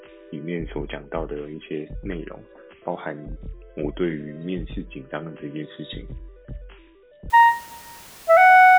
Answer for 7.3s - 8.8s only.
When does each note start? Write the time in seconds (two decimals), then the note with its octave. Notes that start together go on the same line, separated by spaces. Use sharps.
7.33 A#5
8.29 E5
8.38 F#5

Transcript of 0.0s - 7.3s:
里面所讲到的一些内容，包含我对于面试紧张的这件事情。